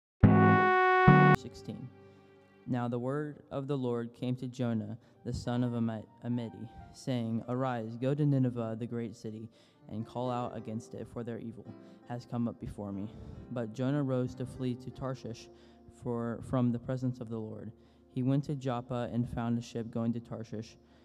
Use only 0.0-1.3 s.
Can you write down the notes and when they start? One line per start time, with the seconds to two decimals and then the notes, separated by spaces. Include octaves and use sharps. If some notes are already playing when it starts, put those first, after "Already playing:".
0.23 G#2 E3 G#3 C4 F#4
1.08 D3 F#3 B3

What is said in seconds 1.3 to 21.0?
16. Now the word of the Lord came to Jonah, the son of Amittai, saying, Arise, go to Nineveh, the great city, and call out against it, for their evil has come up before me. But Jonah rose to flee to Tarshish for, from the presence of the Lord. He went to Joppa and found a ship going to Tarshish.